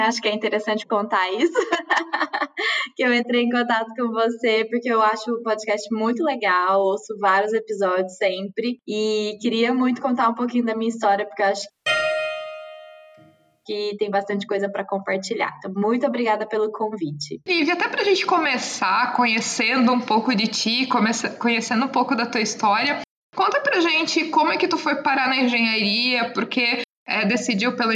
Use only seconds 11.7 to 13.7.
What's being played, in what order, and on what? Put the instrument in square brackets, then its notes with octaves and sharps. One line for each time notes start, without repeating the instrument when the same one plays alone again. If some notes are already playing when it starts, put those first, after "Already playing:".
[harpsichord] D#5 F5 D#6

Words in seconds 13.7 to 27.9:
que tem bastante coisa para compartilhar. Então, muito obrigada pelo convite. Lívia, até para a gente começar conhecendo um pouco de ti, conhecendo um pouco da tua história. Conta pra gente como é que tu foi parar na engenharia, porque é, decidiu pela